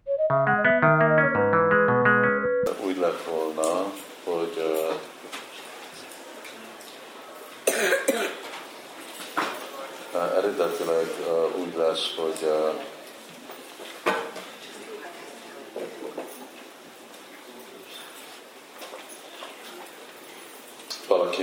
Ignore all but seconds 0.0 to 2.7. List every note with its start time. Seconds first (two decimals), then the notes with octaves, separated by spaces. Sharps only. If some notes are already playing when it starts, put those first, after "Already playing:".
0.07 C#5
0.18 D#5
0.30 C#3 E5
0.47 G#3 F#5
0.57 D#5
0.64 B3 E5
0.82 D#3 E5
0.98 A#3 E5
1.09 D#5
1.18 C#4 C#5
1.31 C#5
1.35 G#2 B4
1.53 E3
1.71 G#3
1.88 B2
2.05 G#3
2.23 C#4
2.42 B4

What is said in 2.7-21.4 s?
úgy lett volna, hogy uh, eredetileg uh, úgy lesz, hogy uh, valaki